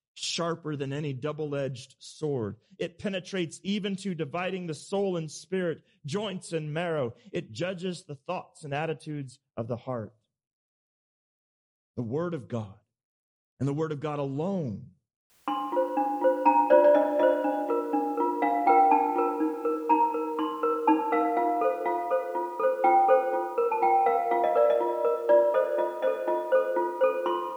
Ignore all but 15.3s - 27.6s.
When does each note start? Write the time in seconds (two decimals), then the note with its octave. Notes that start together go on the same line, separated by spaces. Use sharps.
15.48 D4 C6
15.72 F4 C5
15.97 D4
16.21 F4 C5
16.46 D4 A#5
16.70 F4 C5 D5
16.84 D5
16.95 D4 D#5
17.19 F4 C5 D#5
17.44 D4
17.69 F4 A#4
17.93 D4
18.17 F4 A#4
18.42 D4 F5
18.66 F4 A#4 G5
18.91 D4 A5
19.16 F4 A#4
19.40 D#4
19.65 A#4
19.89 D#4 A#5
20.14 A#4
20.39 D#4 C6
20.63 A#4
20.87 D#4 A5
21.12 A#4 F5
21.37 F4 F5
21.61 A4 C5
21.86 F4 F5
22.11 A4 C5
22.35 F4
22.60 A4 C5
22.84 F4 G5
23.08 A4 C5
23.33 F4
23.58 A#4
23.72 A5
23.82 F4 G5
24.06 A#4 F5
24.31 F4 F5
24.44 D#5
24.55 A#4 D5
24.70 D#5
24.80 F4
25.05 A#4
25.29 F4 D5
25.54 A4 C5 D#5
25.78 F4 D#5
26.02 A4 C5 D#5
26.28 F4 D#5
26.52 A4 C5
26.76 F4
27.01 A4 C5
27.26 F4 C6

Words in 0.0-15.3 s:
sharper than any double-edged sword. It penetrates even to dividing the soul and spirit, joints and marrow. It judges the thoughts and attitudes of the heart. The word of God and the word of God alone